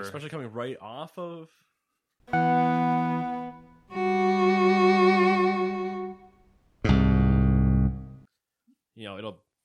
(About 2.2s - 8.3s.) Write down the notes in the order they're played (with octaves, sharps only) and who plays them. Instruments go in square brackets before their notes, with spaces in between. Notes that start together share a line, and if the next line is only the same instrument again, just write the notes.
[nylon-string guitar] E3 [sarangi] B3 [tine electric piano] F#5
[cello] G3 F#4
[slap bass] C2 G#2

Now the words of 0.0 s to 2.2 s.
especially coming right off of.